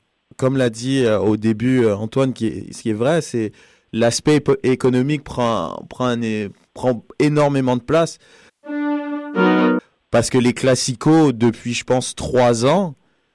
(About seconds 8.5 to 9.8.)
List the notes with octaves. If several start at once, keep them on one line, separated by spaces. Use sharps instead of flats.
D4
F#3 B3 D#4 A#4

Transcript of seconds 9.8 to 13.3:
parce que les classicos depuis je pense trois ans,